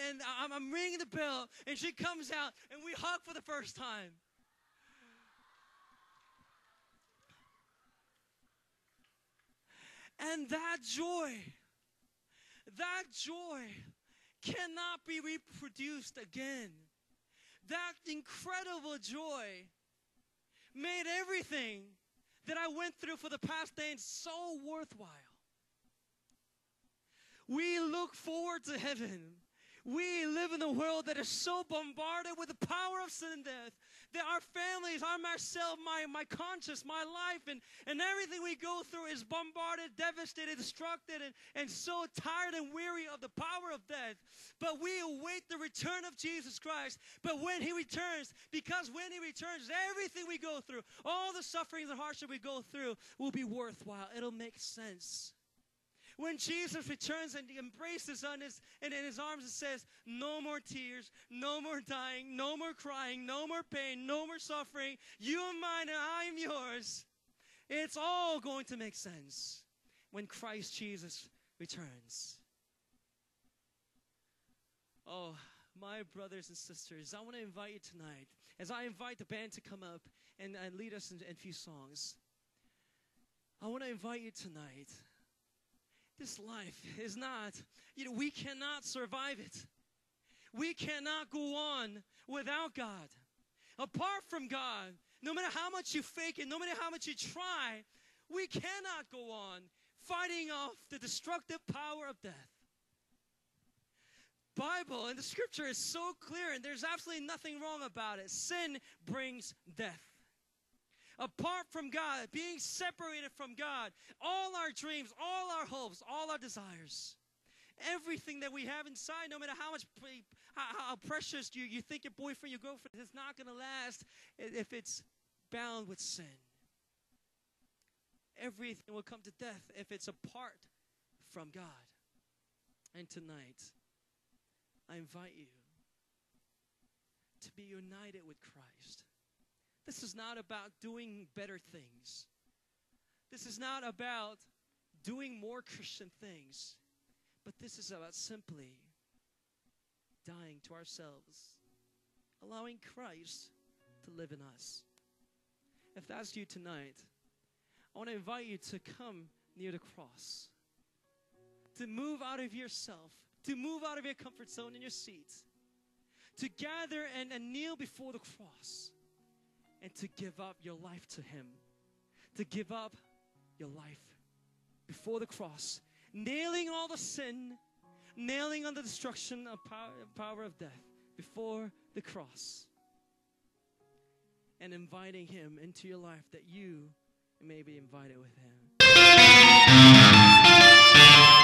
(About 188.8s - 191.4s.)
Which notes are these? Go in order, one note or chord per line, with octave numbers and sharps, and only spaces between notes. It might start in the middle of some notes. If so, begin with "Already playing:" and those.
C5
F4
B3
A#5
C3
G#2
A5
F4
D5
D3
C6